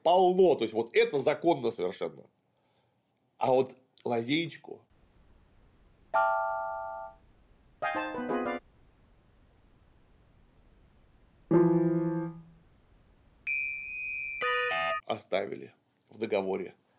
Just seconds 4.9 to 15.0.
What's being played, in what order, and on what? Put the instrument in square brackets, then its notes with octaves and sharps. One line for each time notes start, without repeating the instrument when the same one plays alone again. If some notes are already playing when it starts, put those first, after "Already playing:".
[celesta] E5 G5 A5 D6 F6
[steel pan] D#5 F5 G5 G#5
D#4 C5 A5
B3 B4
B3 C4 F4 G#4 B4 D#5
B4 D5 F5
[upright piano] E3 F3
[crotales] D7 D#7
[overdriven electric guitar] B4 [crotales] D#6 A6 A#6
[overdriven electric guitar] E5 F#5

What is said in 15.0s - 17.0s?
оставили в договоре,